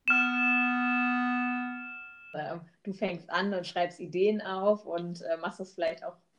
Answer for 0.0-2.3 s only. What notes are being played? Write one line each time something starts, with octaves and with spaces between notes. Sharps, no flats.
B3 F6 E7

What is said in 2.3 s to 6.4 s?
Äh, du fängst an und schreibst Ideen auf und äh, machst das vielleicht auch